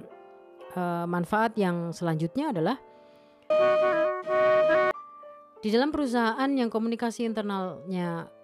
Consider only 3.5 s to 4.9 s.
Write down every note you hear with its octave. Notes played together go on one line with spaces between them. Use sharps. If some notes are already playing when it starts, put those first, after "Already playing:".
Already playing: D#5
F#4
F#4
E4
F#4
F#4 D#5
E4
F#4